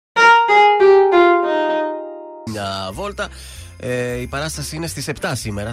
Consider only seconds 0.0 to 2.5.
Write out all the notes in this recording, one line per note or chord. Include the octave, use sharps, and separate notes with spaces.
A#4
G#4
G4
F4
D#4